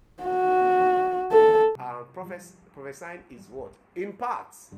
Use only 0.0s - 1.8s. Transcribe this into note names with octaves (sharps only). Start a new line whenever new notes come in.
F#4
A4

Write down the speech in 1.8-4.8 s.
our prophes- prophesying is what? In parts.